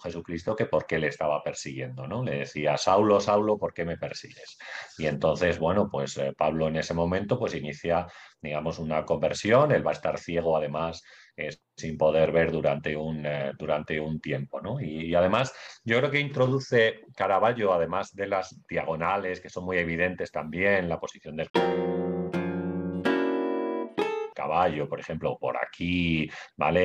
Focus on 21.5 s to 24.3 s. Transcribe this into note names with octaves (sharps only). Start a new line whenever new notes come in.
F2 F#3 C4 F4 A#4
F#2 F3
A#3 C#4 D4 E4 F#4
G#4 A4